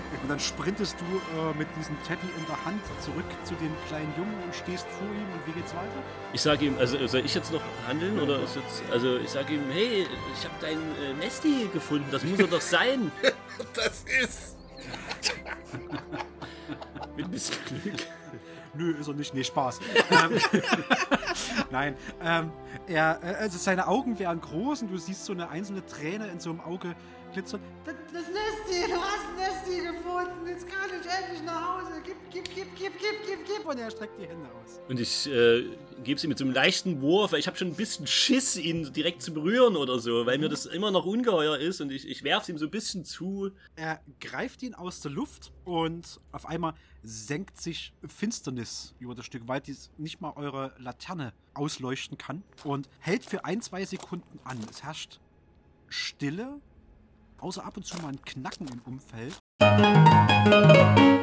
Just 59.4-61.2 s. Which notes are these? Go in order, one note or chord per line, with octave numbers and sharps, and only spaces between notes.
G#2 D#5
G#3
G#5
D#3
A#5
G#2
G#2 G#5
G#3
D#5
D#3
D#5
C#5
G#2
C#4 A#4